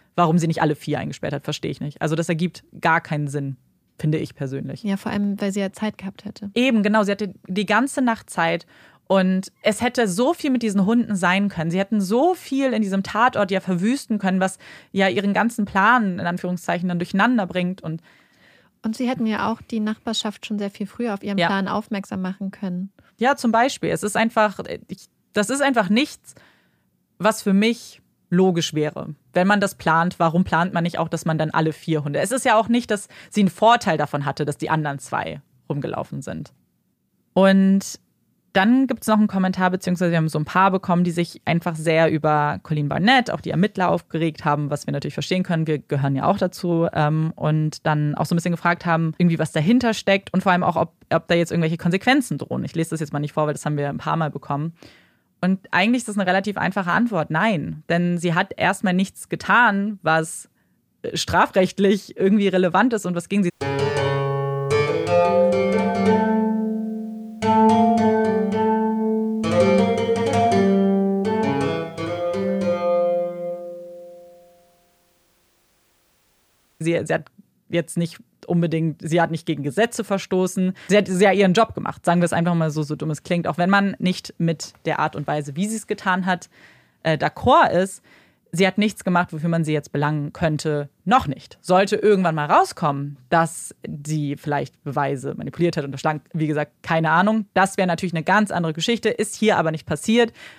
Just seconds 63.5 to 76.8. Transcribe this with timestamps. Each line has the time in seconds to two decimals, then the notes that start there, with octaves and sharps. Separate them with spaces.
63.61 C#3
63.79 D3
63.97 C#3
64.71 D3
64.88 E3
65.07 F3
65.25 G3
65.52 G3
65.72 A3
65.78 A#3
65.95 G3
66.06 A3
67.42 A3
67.69 A#3
67.98 A3
68.25 G3
68.52 A3
69.44 E3
69.51 F3
69.60 G3
69.78 A#3
69.98 A#3
70.16 A#3
70.26 C#4
70.33 A#3
70.52 G3
71.25 A3
71.43 C#3
71.61 E3
71.98 E3
72.06 F3
72.33 G3
72.61 F3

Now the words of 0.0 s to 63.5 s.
warum sie nicht alle vier eingesperrt hat, verstehe ich nicht. Also das ergibt gar keinen Sinn, finde ich persönlich. Ja, vor allem, weil sie ja Zeit gehabt hätte. Eben, genau. Sie hatte die ganze Nacht Zeit. Und es hätte so viel mit diesen Hunden sein können. Sie hätten so viel in diesem Tatort ja verwüsten können, was ja ihren ganzen Plan in Anführungszeichen dann durcheinander bringt. Und und Sie hätten ja auch die Nachbarschaft schon sehr viel früher auf Ihren ja. Plan aufmerksam machen können. Ja, zum Beispiel. Es ist einfach, ich, das ist einfach nichts, was für mich logisch wäre. Wenn man das plant, warum plant man nicht auch, dass man dann alle vier Hunde? Es ist ja auch nicht, dass sie einen Vorteil davon hatte, dass die anderen zwei rumgelaufen sind. Und dann gibt es noch einen Kommentar, beziehungsweise wir haben so ein paar bekommen, die sich einfach sehr über Colleen Barnett, auch die Ermittler aufgeregt haben, was wir natürlich verstehen können. Wir gehören ja auch dazu. Ähm, und dann auch so ein bisschen gefragt haben, irgendwie was dahinter steckt und vor allem auch, ob, ob da jetzt irgendwelche Konsequenzen drohen. Ich lese das jetzt mal nicht vor, weil das haben wir ein paar Mal bekommen. Und eigentlich ist das eine relativ einfache Antwort. Nein, denn sie hat erstmal nichts getan, was strafrechtlich irgendwie relevant ist und was gegen sie.